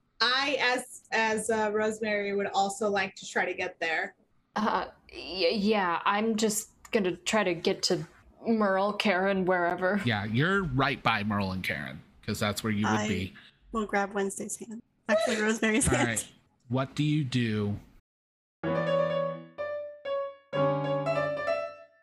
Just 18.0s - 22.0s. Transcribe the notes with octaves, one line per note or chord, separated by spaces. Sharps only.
E3 B3 C#5
D5
C#5
D5
C#5
D5
C#5
D3 G3 C#4 C#5
C#5
E5
D5
D5
E5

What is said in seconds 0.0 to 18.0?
I, as as uh, Rosemary, would also like to try to get there. Uh, y- yeah, I'm just gonna try to get to Mearl, Karen, wherever. Yeah, you're right by Mearl and Karen because that's where you would I- be. We'll grab Wednesday's hand. Actually, Rosemary's All hand. right. What do you do